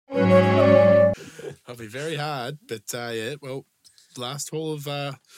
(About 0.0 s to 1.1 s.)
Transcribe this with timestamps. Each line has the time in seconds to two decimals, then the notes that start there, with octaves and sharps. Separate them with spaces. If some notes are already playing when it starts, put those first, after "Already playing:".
0.14 G#2 F#3 C#4 B4
0.29 C#5
0.43 C#5
0.56 E5
0.60 D5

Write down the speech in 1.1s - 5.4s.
I'll be very hard, but uh, yeah, well, last Hall of uh,